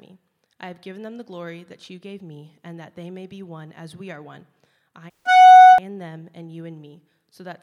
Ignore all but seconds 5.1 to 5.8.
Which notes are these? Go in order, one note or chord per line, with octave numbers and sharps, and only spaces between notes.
F#5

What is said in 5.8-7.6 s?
and them, and you and me, so that